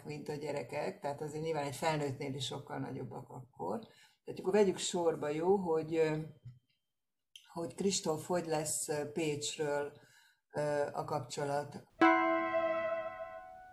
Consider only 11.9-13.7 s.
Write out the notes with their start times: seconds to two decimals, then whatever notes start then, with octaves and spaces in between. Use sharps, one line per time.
12.01 E4 E5 F#5 C6 G6 C7